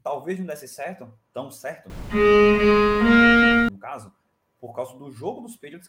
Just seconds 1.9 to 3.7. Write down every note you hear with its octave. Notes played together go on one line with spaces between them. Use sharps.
G#3
G#3
A#3